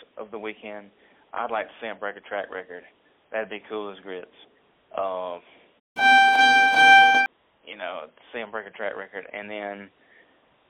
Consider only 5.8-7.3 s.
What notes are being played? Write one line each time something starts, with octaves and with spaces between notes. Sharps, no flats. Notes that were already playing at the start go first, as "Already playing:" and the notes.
G5
G5
G5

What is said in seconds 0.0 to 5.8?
of the weekend. I'd like to see him break a track record. That'd be cool as grits. Uh,